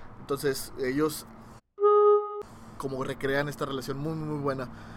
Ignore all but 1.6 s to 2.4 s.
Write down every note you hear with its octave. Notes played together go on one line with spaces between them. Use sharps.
G#4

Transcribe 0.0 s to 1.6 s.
Entonces ellos